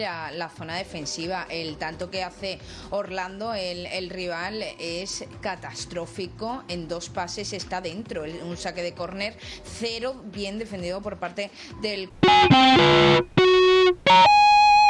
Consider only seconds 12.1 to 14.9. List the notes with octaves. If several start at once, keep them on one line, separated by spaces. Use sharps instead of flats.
F#4 G#5
C4 G5
F4 B4
F#4
C#5 A#5
G#5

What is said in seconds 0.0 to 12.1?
la, zona defensiva, el tanto que hace Orlando, el, rival, es catastrófico. En dos pases está dentro. Un saque de córner, cero bien defendido por parte del